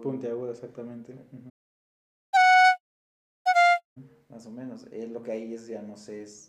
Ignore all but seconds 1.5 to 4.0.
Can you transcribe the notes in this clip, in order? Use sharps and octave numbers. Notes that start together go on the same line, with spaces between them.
G5
F#5
F#5
F5